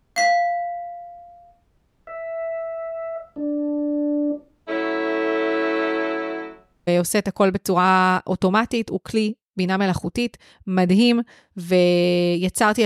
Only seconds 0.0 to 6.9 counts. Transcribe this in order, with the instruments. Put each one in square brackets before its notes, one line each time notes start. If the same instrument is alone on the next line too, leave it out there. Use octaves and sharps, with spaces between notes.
[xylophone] F5 B6
[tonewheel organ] E5
D4
[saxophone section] F#3 A3 C#4 E4 A4